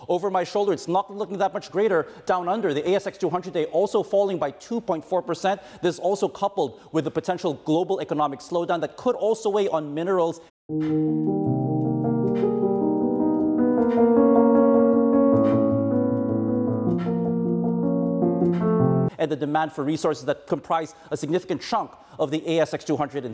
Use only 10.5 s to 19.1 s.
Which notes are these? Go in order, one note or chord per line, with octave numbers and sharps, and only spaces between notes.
D#3
D#3
A#3
G3
C3
D#3
A#3
A#3
G3
G#4
G3
D#4
B3
D#4
D#4
B3
A#3
A#3
C#4
A#3
C#4
A#3
C#4
C#4
A2
A2
A2
B3
A2
A2
B3
A2
F3
A#3
A#3
F3
A#3
C#4
A#3
F3
F3
A3
C3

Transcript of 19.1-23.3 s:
and the demand for resources that comprise a significant chunk of the ASX 200 in